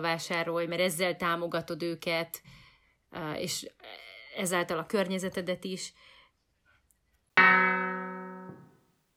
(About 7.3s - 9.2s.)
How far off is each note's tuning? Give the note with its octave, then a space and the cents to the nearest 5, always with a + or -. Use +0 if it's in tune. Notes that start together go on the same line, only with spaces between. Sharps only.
F#3 +0 B3 +45 F#4 +15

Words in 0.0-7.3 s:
vásárolj, mert ezzel támogatod őket, és ezáltal a környezetedet is.